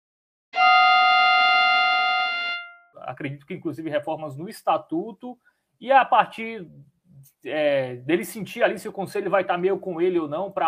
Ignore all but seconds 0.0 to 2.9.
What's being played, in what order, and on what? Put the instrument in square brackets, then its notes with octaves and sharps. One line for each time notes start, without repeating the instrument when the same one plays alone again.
[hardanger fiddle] F5 [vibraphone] F#5 D#6